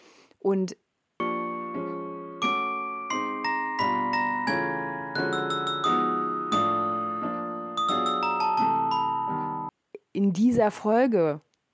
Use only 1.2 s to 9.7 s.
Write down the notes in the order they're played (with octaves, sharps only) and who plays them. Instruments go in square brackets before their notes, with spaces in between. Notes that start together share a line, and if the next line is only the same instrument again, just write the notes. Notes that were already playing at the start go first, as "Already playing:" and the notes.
Already playing: [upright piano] F3 A#3 D4 G4 [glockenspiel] C#6 C#7
[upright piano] F3 G#3 C#4
[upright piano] A3 C#4 F#4 A4 [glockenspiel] D6 D7
[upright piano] G#3 C4 D#4 [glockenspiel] C6 C7
[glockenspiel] A#5 A#6
[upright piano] B2 G3 B3 D4 F4 [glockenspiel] B5 B6
[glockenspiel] A#5 A#6
[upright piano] C#3 E3 A3 C#4 F4 [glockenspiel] G#5 G#6
[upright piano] D3 F3 G#3 C#4 F#4 [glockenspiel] F#6
[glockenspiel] E6
E6
E6
[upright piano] F3 G#3 B3 D#4 F#4 [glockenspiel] D#6
[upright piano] A2 F3 A3 D4 F4 [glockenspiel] D#6
[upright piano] F3 A#3 D4 F4
[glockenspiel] D#6
[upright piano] F#3 B3 D4 F4 G#4 [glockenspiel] E6
[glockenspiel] E6
A#5
A5
[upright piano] C3 E3 A3 [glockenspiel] A5
[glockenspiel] B5
[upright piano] D#3 G3 B3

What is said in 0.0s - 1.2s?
Und